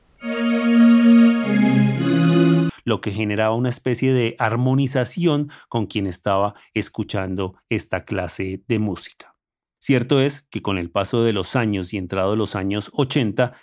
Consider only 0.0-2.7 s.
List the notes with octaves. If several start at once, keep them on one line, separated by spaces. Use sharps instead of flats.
A#3 C#5 D#5 F6 C#7
C3 G#3 G#5 C7
E3 C#4 F4 D#6 F#6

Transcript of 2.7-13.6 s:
lo que generaba una especie de armonización con quien estaba escuchando esta clase de música. Cierto es que con el paso de los años y entrado los años 80,